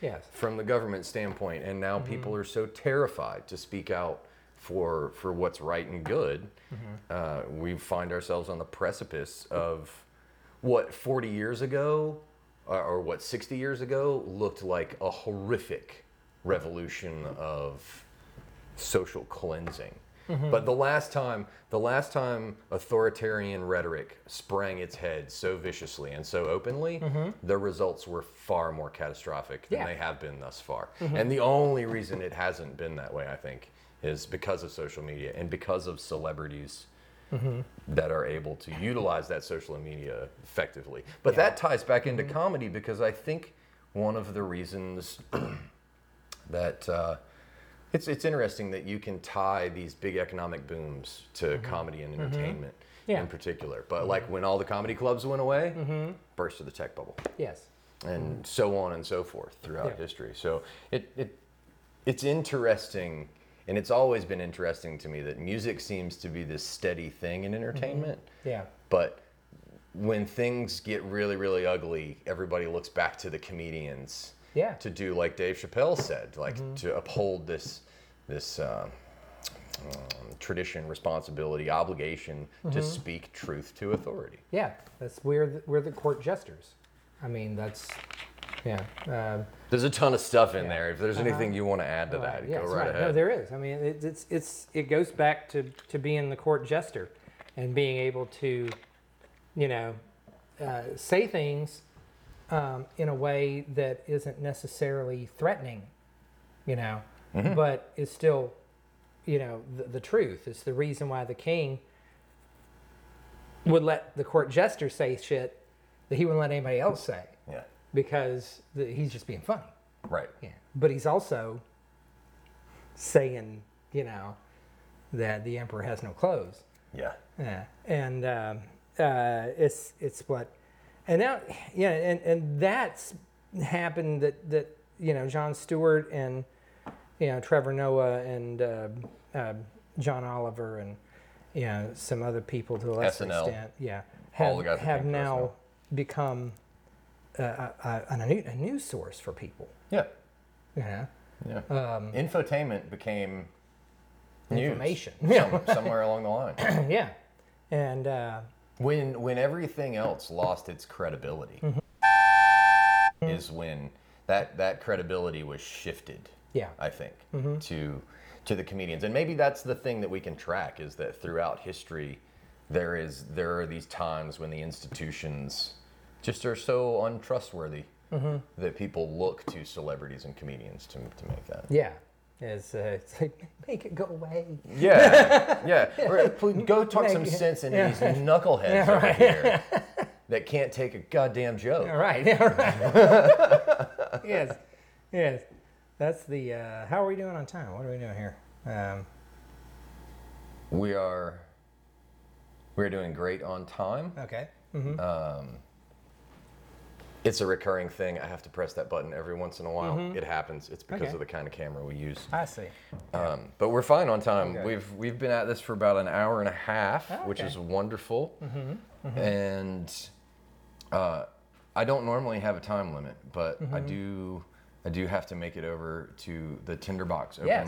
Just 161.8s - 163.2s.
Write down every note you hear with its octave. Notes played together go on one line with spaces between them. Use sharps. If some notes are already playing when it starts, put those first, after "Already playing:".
G5 A5